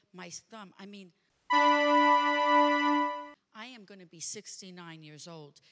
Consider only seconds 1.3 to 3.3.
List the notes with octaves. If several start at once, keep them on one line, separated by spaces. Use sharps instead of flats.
D4 B5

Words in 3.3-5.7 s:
I am going to be 69 years old.